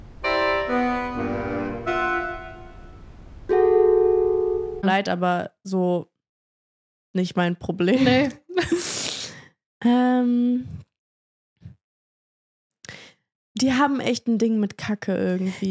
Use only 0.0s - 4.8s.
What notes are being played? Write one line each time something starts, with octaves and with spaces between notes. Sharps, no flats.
E4 G4 C5 D5 E5 A#5
B3
G2 A#2
F4 E5 F#5
F#4 G#4 A4 F#5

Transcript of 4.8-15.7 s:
leid, aber so nicht mein Problem. Nee. Ähm, die haben echt ein Ding mit Kacke irgendwie.